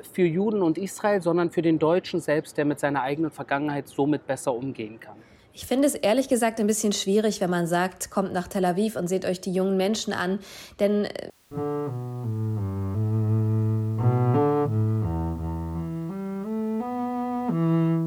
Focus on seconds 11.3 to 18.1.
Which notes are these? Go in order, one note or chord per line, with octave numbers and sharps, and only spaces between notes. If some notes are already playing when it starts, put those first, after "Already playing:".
D3
B2
A2
G2
A2
B2
D3
A2
E2
E2
E3
G3
A3
B3
E3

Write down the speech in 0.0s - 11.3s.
für Juden und Israel, sondern für den Deutschen selbst, der mit seiner eigenen Vergangenheit somit besser umgehen kann. Ich finde es ehrlich gesagt ein bisschen schwierig, wenn man sagt, kommt nach Tel Aviv und seht euch die jungen Menschen an. Denn äh,